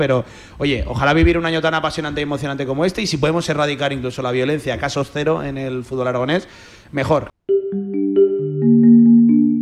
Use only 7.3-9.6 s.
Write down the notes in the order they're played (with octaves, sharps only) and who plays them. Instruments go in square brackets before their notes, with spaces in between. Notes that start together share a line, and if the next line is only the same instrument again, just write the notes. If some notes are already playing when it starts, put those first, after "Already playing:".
[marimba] G4
G3
D4
G4
D3
A#3
A#3
A#3
D4